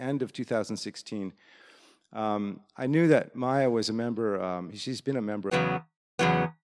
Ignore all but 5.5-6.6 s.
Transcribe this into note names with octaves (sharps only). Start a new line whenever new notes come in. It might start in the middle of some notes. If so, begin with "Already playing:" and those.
E2 C#3 F#3 B3
E2 C#3 F#3 B3